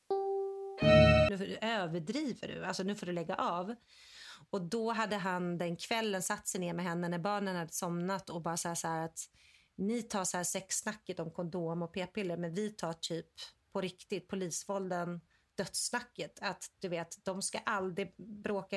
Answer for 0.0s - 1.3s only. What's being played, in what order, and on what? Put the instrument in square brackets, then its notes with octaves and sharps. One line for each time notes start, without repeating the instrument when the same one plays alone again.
[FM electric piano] G4
[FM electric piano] D#2 A2 D3 [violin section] D#5 F#5 E6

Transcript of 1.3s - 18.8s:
nu överdriver du, alltså nu får du lägga av. Och då hade han den kvällen satt sig ner med henne när barnen hade somnat och bara så så här att ni tar så här sexsnacket om kondom och p-piller men vi tar typ på riktigt polisvålden dödssnacket. Att du vet, de ska aldrig bråka